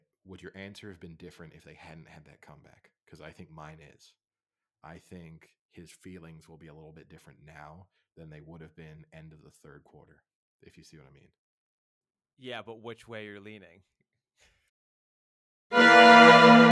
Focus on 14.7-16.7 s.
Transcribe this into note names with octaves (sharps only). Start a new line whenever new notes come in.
E3 A#3 B4 D5 F5